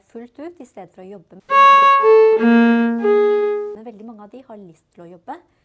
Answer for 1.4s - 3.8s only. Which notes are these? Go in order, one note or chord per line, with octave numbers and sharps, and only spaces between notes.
C#5
A4
A#3
G#4